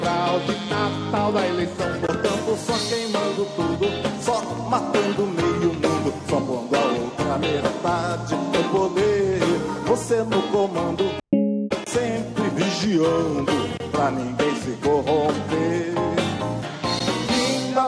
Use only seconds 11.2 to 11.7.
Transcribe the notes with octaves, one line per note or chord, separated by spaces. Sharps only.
G#3 C#4